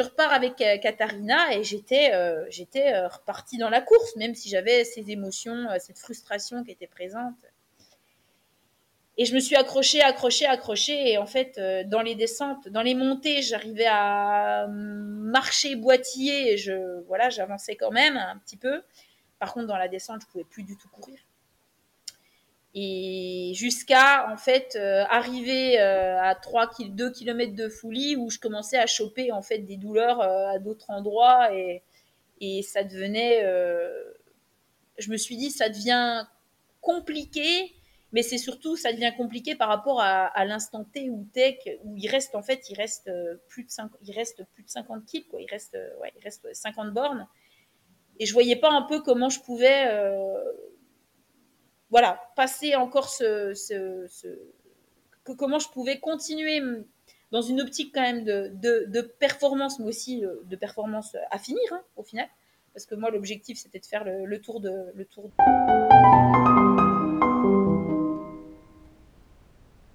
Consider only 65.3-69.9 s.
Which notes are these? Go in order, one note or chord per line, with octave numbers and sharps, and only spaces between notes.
G5
C4 F#5
A3 F#5
B2 G5
B5
B2 A5
B3 C6
D#6
G3 C6
E3 D#6
D#4
B3 C6
G3
E3
D#4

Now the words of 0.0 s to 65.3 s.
repars avec euh, Katharina et j'étais euh, j'étais euh, repartie dans la course même si j'avais ces émotions euh, cette frustration qui était présente et je me suis accrochée, accrochée, accrochée. Et en fait, euh, dans les descentes, dans les montées, j'arrivais à marcher, boitiller. Et je, voilà, j'avançais quand même un petit peu. Par contre, dans la descente, je pouvais plus du tout courir. Et jusqu'à, en fait, euh, arriver euh, à 3, 2 km de Foulie où je commençais à choper, en fait, des douleurs à d'autres endroits. Et, et ça devenait... je me suis dit, ça devient compliqué mais c'est surtout ça devient compliqué par rapport à, l'instant T où tech où il reste en fait il reste euh, plus de 5, il reste plus de 50 kills quoi. Il reste euh, ouais il reste 50 bornes. Et je voyais pas un peu comment je pouvais euh, voilà passer encore ce, ce, ce que, comment je pouvais continuer dans une optique quand même de, de, de performance mais aussi euh, de performance à finir hein, au final. Parce que moi l'objectif c'était de faire le, le tour de le tour